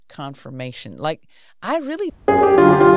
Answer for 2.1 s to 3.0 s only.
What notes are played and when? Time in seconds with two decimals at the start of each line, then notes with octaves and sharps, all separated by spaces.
2.28 F#2 G#4
2.43 G4
2.57 D3 F#3 F4
2.72 G4
2.81 F4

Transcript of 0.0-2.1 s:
confirmation. Like I really